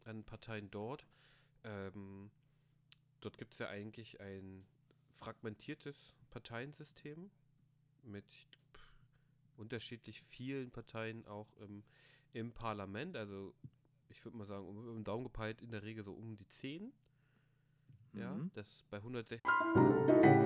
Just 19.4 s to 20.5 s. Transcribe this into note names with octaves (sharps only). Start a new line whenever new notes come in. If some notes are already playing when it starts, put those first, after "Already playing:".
B5 C6 F6
E4
B1 C3 F#3 G#3 D4 A#5
A4
D#4 E4 F#4 A4
A2 C#3 G4 F#5 G5 B6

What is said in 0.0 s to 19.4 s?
an Parteien dort. Ähm, dort gibt es ja eigentlich ein fragmentiertes Parteiensystem mit unterschiedlich vielen Parteien auch im, im Parlament. Also ich würde mal sagen, um, um Daumen gepeilt in der Regel so um die 10. Ja, Mhm. das bei 100,